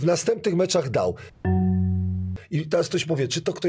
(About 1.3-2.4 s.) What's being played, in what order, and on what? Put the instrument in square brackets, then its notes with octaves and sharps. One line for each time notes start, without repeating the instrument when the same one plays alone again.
[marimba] F#2 F#3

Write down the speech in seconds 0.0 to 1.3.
następnych meczach dał.